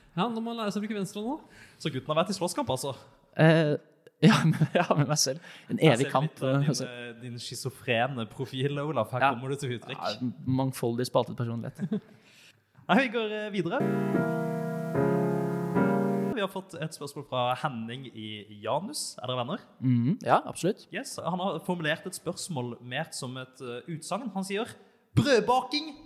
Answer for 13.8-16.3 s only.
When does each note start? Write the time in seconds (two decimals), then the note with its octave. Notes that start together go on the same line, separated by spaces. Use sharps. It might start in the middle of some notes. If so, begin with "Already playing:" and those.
Already playing: C#3 G3 A#3 E4
14.14 E3 A#3
14.94 C#3 F3 G#3
15.75 C#3 G3 A#3